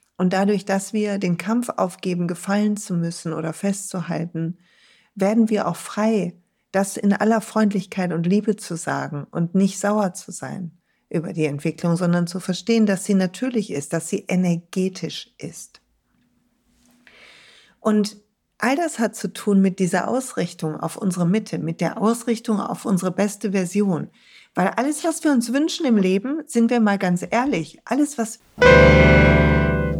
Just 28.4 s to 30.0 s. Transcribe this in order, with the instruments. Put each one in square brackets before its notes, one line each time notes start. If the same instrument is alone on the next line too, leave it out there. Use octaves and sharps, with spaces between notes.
[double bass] D2 [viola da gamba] B2 E3 G3 [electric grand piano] B4 C5